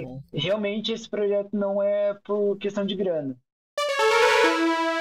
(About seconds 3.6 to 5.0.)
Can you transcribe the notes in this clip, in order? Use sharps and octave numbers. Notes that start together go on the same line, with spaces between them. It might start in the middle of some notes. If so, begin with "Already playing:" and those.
D5
C#5
A4
A#4
B4
A4
E4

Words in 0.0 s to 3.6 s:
irmão. realmente esse projeto não é por questão de grana.